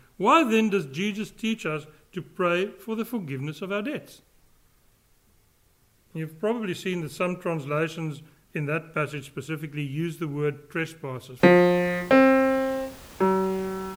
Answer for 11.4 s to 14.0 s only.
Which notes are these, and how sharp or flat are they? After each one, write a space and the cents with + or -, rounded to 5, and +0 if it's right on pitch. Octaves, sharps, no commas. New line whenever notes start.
F3 +25
C4 +25
F#3 +45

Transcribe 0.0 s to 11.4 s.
Why then does Jesus teach us to pray for the forgiveness of our debts? You've probably seen that some translations in that passage specifically use the word trespassers.